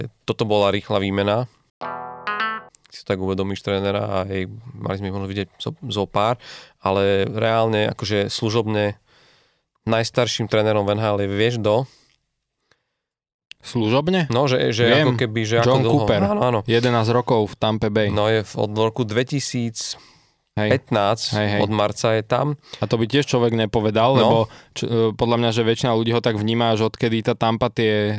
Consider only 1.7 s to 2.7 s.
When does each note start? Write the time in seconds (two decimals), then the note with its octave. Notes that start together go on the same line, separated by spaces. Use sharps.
1.81 E2 B2 G3
2.27 G#3
2.40 A3